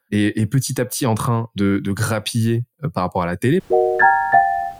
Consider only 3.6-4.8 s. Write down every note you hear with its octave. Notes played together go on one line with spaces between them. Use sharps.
F#4 A#4 D#5 F#5
G5 A#5 F6 G#6 A6
F5 G5 A6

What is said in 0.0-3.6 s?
est, petit à petit en train de, de grappiller euh, par rapport à la télé,